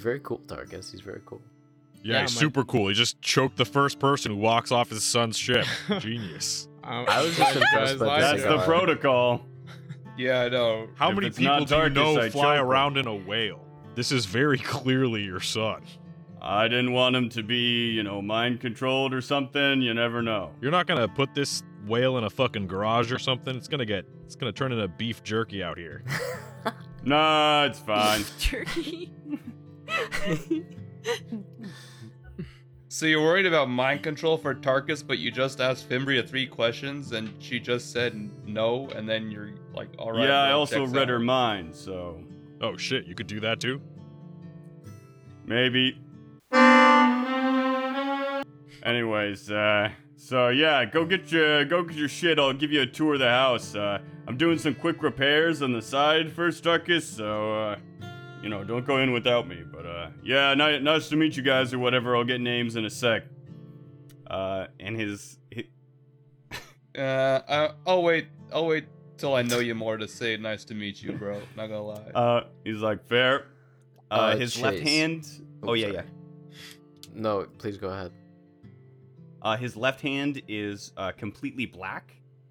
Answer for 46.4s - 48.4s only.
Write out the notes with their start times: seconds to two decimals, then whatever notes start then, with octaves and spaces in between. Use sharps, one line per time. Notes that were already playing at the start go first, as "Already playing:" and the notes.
46.52 B3 C4 D4
47.23 C4
47.94 C#4